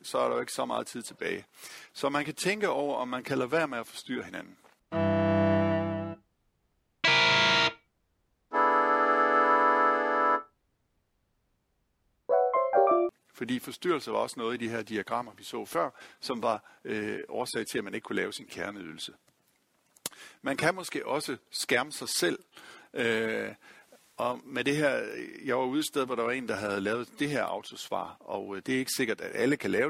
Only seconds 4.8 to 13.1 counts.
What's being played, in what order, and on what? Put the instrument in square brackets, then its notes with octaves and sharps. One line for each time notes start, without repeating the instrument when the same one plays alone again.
[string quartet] G2 [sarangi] E3
[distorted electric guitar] E4 A#4
[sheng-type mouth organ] B3 D4 E4 G#4 A4
[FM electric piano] B4 C#5 E5 F#5
C5 C#5 E5 C6
G4 A#4 C#5 D5 F5 G5
F4 D5 E5 D6